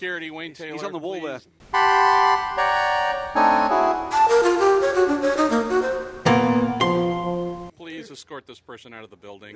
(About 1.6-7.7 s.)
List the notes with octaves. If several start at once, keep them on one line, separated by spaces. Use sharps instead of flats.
G4 F#5 A5 B5 C6
C#5 D5 F#5 G5 A#5
A3 C4 D4 D#4 C#5 G#5
E4 F#4 G#4
A5
A#4
F4
G4
C#5
F#4
D4
C#5
D#4
A#3
F#4
C5
A#2 A#3 B3
F3 C6
F3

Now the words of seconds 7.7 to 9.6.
Please escort this person out of the building.